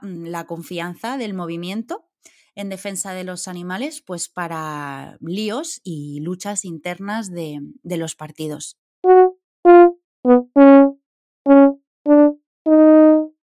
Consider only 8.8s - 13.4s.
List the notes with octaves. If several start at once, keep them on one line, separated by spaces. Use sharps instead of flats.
F#4
F4
B3
C#4
C#4
D4
D#4